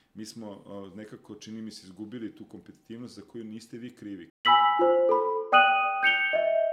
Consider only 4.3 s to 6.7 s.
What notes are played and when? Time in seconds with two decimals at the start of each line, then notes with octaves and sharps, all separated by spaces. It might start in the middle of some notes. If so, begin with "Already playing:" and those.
4.45 G#5 B5 E6 B6 F#7
4.79 F4 C5
5.09 A4 B5
5.52 D5 G5 D#6 F#6 D#7 F#7
6.03 G6 C#7 F7 G7
6.33 D#5 E5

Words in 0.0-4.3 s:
Mi smo uh, nekako, čini mi se, izgubili tu kompetitivnost za koju niste vi krivi.